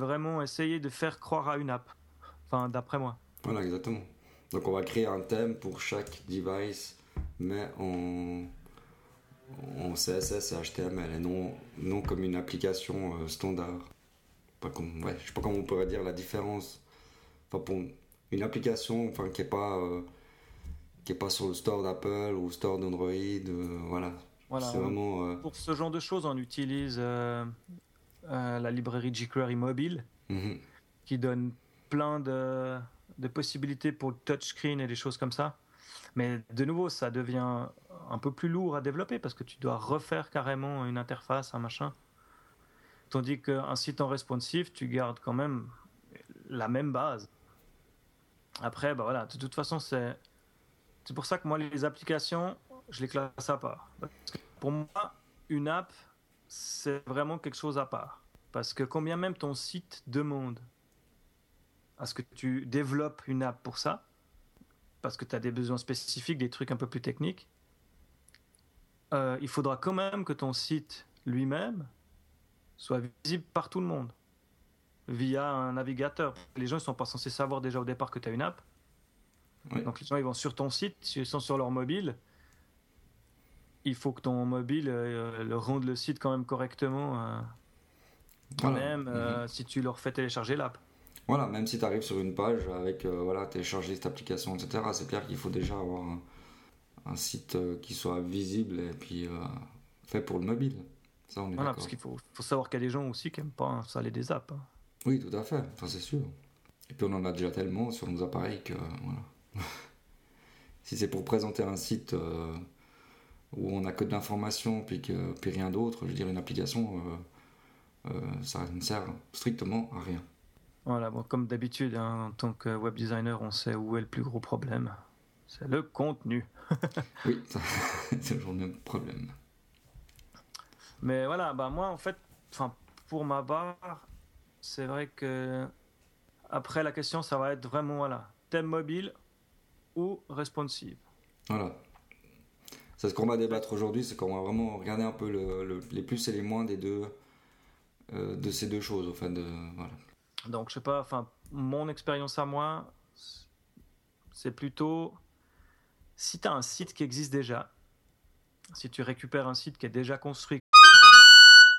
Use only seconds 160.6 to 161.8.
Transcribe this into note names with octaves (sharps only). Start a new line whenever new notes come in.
D#6
G6
F#6
D#6
F#6